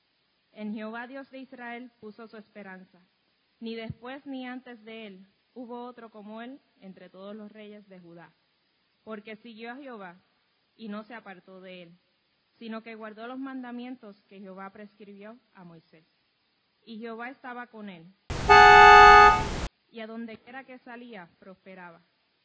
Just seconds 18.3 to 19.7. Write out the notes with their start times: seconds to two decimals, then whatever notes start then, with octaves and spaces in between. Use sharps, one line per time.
18.49 G#4 F#5 A5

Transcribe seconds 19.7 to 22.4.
y a donde quiera que salía, prosperaba.